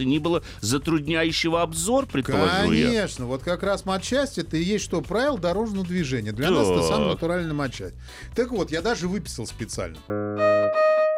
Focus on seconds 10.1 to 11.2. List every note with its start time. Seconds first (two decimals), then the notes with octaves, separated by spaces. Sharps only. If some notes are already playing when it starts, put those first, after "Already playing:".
Already playing: G#2
10.37 D#5
10.74 D#5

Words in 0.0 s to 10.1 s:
ни было, затрудняющего обзор, предположу я. Конечно, вот как раз матчасть это и есть что правил дорожного движения. Для нас это Так. самая натуральная матчасть. Так вот, я даже выписал специально.